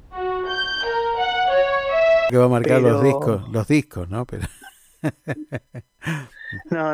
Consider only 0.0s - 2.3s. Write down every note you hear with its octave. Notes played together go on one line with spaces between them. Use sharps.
F#4
G6
A#4
F#5
C#5
E5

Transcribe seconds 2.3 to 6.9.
que va a marcar los discos, los discos, ¿no? Pero No,